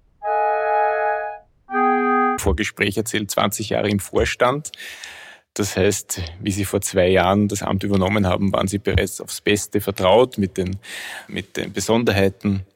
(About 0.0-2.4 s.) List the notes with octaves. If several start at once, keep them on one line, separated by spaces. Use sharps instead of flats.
A4 D#5 F5 F#5 G#5
B3 G#4 G5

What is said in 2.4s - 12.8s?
Vorgespräch erzählt, 20 Jahre im Vorstand. Das heißt, wie Sie vor zwei Jahren das Amt übernommen haben, waren Sie bereits aufs Beste vertraut mit den, mit den Besonderheiten,